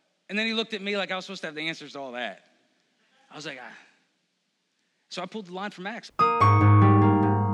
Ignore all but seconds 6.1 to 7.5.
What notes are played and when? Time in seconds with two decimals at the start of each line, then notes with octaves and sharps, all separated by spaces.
6.19 A#3 D#6
6.40 G#2 C#6
6.61 G#2
6.81 G3
7.02 A#3
7.23 G#2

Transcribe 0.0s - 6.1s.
and then he looked at me like I was supposed to have the answers to all that. I was like, ah. So I pulled the line from Acts.